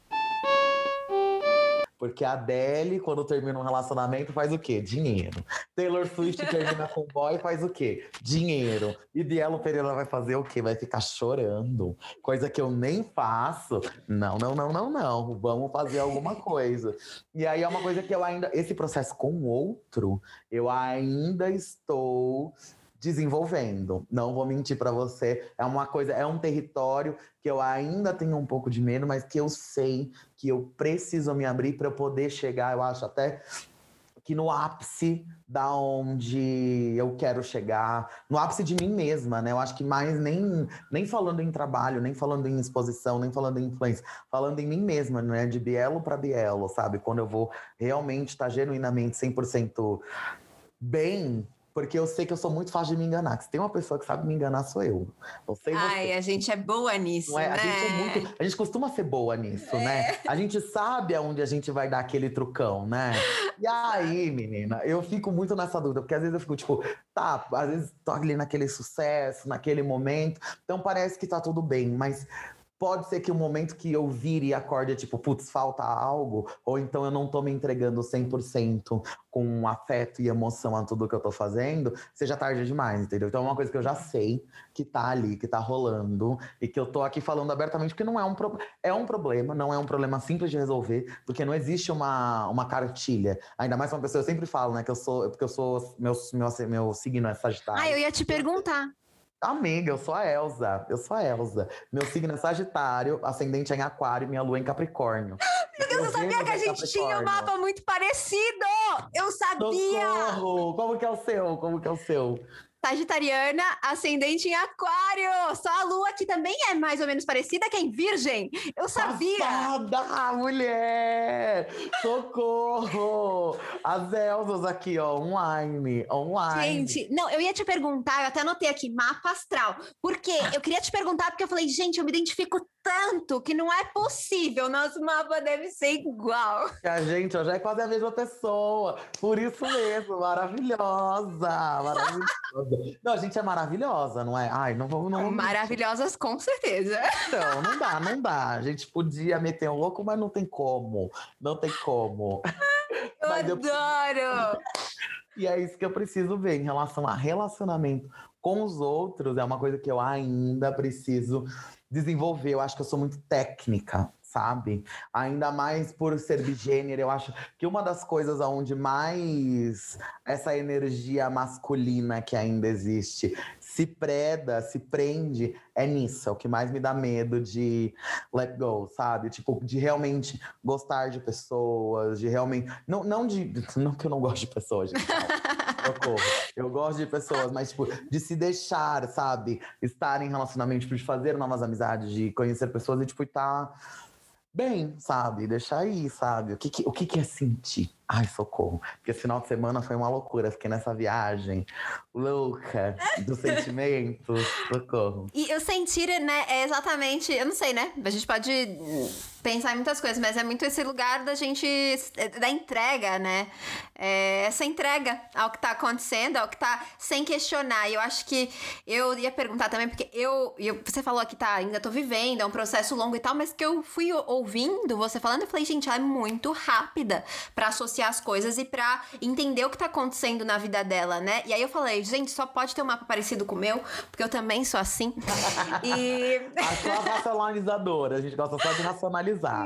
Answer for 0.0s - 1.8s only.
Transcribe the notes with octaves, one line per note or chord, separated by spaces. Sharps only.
A5
C#5
G4
D5